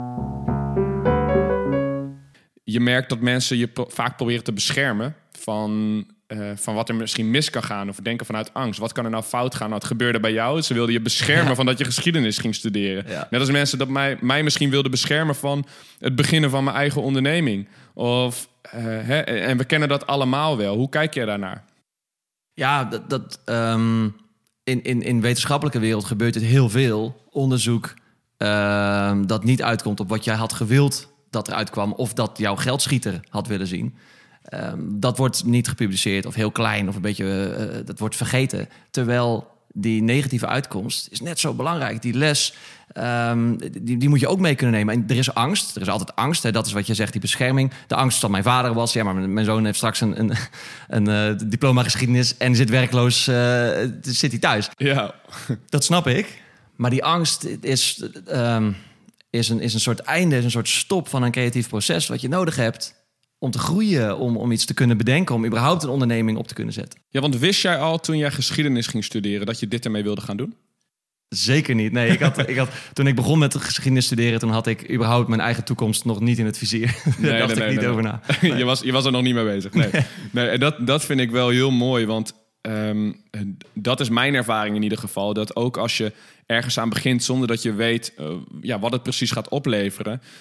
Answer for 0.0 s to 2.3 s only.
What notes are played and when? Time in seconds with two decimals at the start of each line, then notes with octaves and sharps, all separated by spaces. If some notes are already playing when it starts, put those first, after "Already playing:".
Already playing: B2
0.17 C#2
0.48 C#2
0.76 G3
1.05 D2 B4
1.29 C#5
1.35 G3
1.50 B4
1.65 C#3
1.72 C#5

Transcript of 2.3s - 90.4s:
je merkt dat mensen je pro- vaak proberen te beschermen van, eh, van wat er misschien mis kan gaan. Of denken vanuit angst. Wat kan er nou fout gaan? Nou, het gebeurde bij jou. Ze wilden je beschermen Ja. van dat je geschiedenis ging studeren. Net als mensen dat mij, mij misschien wilden beschermen van het beginnen van mijn eigen onderneming. Of, eh, hè, en we kennen dat allemaal wel. Hoe kijk jij daarnaar? Ja, dat, dat, ehm, in, in, in wetenschappelijke wereld gebeurt het heel veel. Onderzoek ehm, dat niet uitkomt op wat jij had gewild dat eruit kwam... of dat jouw geldschieter had willen zien. Ehm, dat wordt niet gepubliceerd of heel klein of een beetje... eh, dat wordt vergeten. Terwijl die negatieve uitkomst is net zo belangrijk. Die les, ehm, die, die moet je ook mee kunnen nemen. En er is angst, er is altijd angst. Hè? Dat is wat je zegt, die bescherming. De angst dat mijn vader was. Ja, maar mijn mijn zoon heeft straks een, een, een eh, diploma geschiedenis... en zit werkloos, eh, zit hij thuis. Ja, Dat snap ik. Maar die angst is, ehm, is, een, is een soort einde, is een soort stop van een creatief proces... wat je nodig hebt om te groeien, om, om iets te kunnen bedenken... om überhaupt een onderneming op te kunnen zetten. ja, want wist jij al toen jij geschiedenis ging studeren dat je dit ermee wilde gaan doen? Zeker niet. Nee, ik had, ik had, toen ik begon met geschiedenis studeren... toen had ik überhaupt mijn eigen toekomst nog niet in het vizier. Daar dacht ik niet over na. je, was, je was er nog niet mee bezig. Nee. nee. en dat, dat vind ik wel heel mooi, want ehm, dat is mijn ervaring in ieder geval. Dat ook als je ergens aan begint zonder dat je weet eh, ja, wat het precies gaat opleveren,